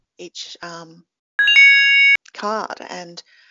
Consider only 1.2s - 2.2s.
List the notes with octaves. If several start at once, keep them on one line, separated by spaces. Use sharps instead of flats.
G#6
F7
C#7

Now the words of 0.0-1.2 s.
each um,